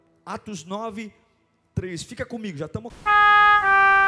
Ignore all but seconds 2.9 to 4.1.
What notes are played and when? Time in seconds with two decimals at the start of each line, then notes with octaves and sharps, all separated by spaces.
3.07 G#4
3.63 G4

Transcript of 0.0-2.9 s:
Atos 9, 3. Fica comigo, já estamos